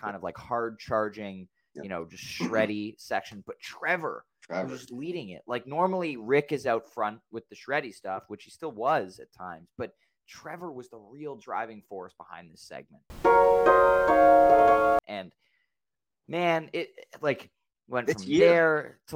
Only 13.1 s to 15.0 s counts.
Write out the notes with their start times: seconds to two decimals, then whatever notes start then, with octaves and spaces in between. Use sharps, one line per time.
13.24 F#3 A#4 C#5
13.66 F#3 C5 D#5
14.07 D#4 C#5 F5
14.50 A3 F5
14.59 D#5
14.68 C#5 F5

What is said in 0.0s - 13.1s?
kind of like hard charging, Yeah. you know, just shreddy section. But Trevor Trevor. was just leading it. Like normally Rick is out front with the shreddy stuff, which he still was at times, but Trevor was the real driving force behind this segment.